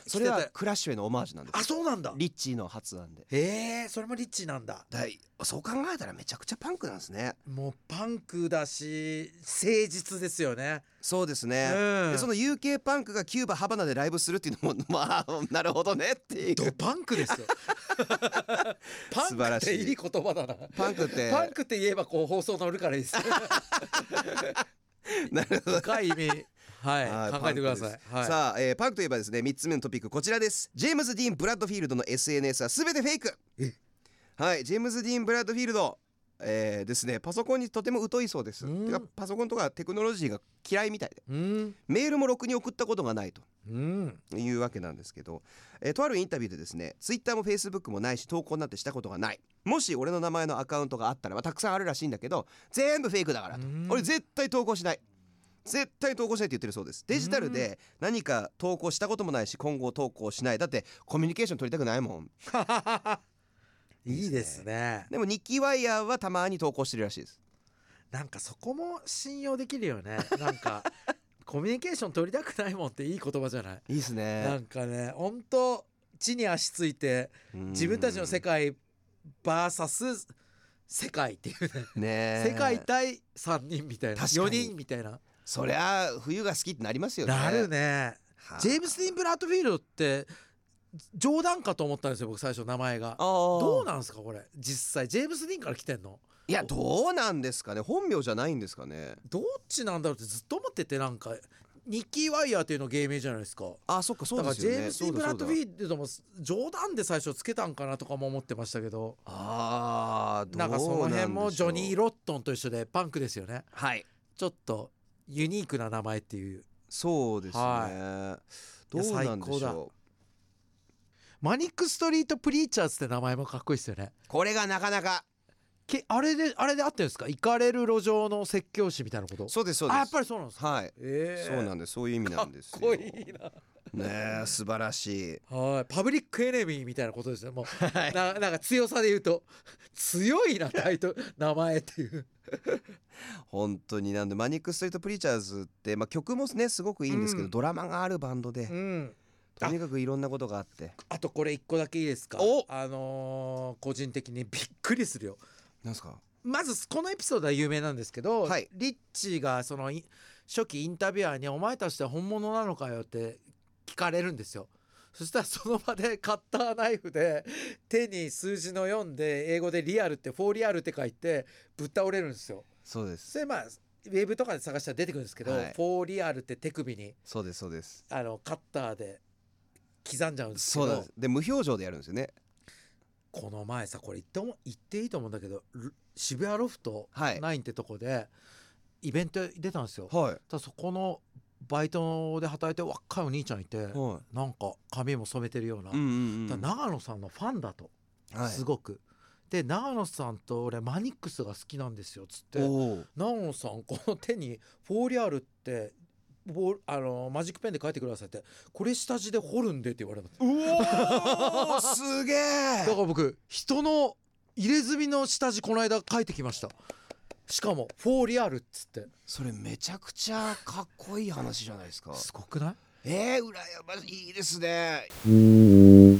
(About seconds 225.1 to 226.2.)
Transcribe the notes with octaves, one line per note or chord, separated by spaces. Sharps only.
A2
G2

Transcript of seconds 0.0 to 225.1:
それはクラッシュへのオマージュなんですあそうなんだ。リッチーの発案で。へえそれもリッチなんだ。だいそう考えたらめちゃくちゃパンクなんですね。もうパンクだし誠実ですよね。そうですね、うん。でその UK パンクがキューバハバナでライブするっていうのも まあなるほどねっていう。ドパンクですよ。パンク素晴らしい。っていい言葉だな。パンクって。パンクって言えばこう放送乗るからいいですなるほど。深い意味。はい。はい考えてください。はい。さあ、えーパンクといえばですね3つ目のトピックこちらです。ジェームズ・ディーン・ブラッドフィールドの SNS は全てフェイク。はいジェームズ・ディーン・ブラッドフィールドえーですねパソコンにとても疎いそうです。うん。てかパソコンとかテクノロジーが嫌いみたいで。うん。メールもろくに送ったことがないと。うん。いうわけなんですけど、えーとあるインタビューでですねツイッターもフェイスブックもないし投稿なんてしたことがない。もし俺の名前のアカウントがあったら、まあ、たくさんあるらしいんだけど全部フェイクだからと。俺絶対投稿しない。絶対投稿しないって言ってるそうです。デジタルで何か投稿したこともないし今後投稿しない。だってコミュニケーション取りたくないもんいいですね。でもニッキーワイヤーはたまに投稿してるらしいです。なんかそこも信用できるよね。なんかコミュニケーション取りたくないもんっていい言葉じゃない。いいですなねんかね本当地に足ついてうん。自分たちの世界 VS 世界っていうね。ねえ。世界対3人みたいな確かに。4人みたいな。そりゃ冬が好きってなりますよね。なるね。はあ。ジェームス・ディーン・ブラッドフィールドって冗談かと思ったんですよ僕最初名前が。どうなんですかこれ？実際。ジェームス・ディーンから来てんの？いやどうなんですかね？本名じゃないんですかね？どっちなんだろうってずっと思っててなんかニッキー・ワイヤーっていうの芸名じゃないですか。あそっかそうだからジですよねェームス・ディーン・ブラッドフィルールドも冗談で最初つけたんかなとかも思ってましたけど。ああどうなんかその辺もジョニー・ロロットンと一緒でパンクですよね。はい。ちょっとユニークな名前っていう。そうですね、はどうなんでしょマニック・ストリート・プリーチャーズって名前もかっこいいですよね。うこれがなかなか。けあれであれで合ってるんですか？行かれる路上の説教師みたいなこと？そうですそうです。あやっぱりそうなんですか？はい、ええそうなんです。そういう意味なんですよ。かっこいいな。ねえ素晴らしい。はい。パブリックエネミーみたいなことですね。もう、ななんか強さで言うと。強いなタイトル。名前っていう。本当になんでマニック・ストリート・プリーチャーズって、まあ、曲もねすごくいいんですけど、うん。ドラマがあるバンドで、うんとにかくいろんなことがあって。あとこれ一個だけいいですか？お！あのー個人的にびっくりするよ。なんすか？まずこのエピソードは有名なんですけど、はい。リッチーがそのい初期インタビュアーに「お前たちって本物なのかよ」って聞かれるんですよ。そしたらその場でカッターナイフで手に数字の読んで英語で「リアル」って「フォーリアル」って書いてぶっ倒れるんですよ。そうです。それまあウェブとかで探したら出てくるんですけど「はい。フォーリアル」って手首にそうですそうです。あのカッターで刻んじゃうんですけど。そうなんです。で無表情でやるんですよね。この前さこれ言っても言っていいと思うんだけどル渋谷ロフトはい。9ってとこで イベント出たんですよ。はい。ただそこのバイトで働いてる若いお兄ちゃんいて、はなんか髪も染めてるような、うんうんうん。長野さんのファンだと、はい。すごく。で長野さんと俺マニックスが好きなんですよっつって。長野さんこの手にフォーリアルってボールあのマジックペンで書いてくださいってこれ下地で彫るんでって言われたうおすげえ。だから僕人の入れ墨の下地この間書いてきました。しかもフォーリアルっつって。それめちゃくちゃかっこいい話じゃないですか。すごくない？えー、羨ましいいいですね。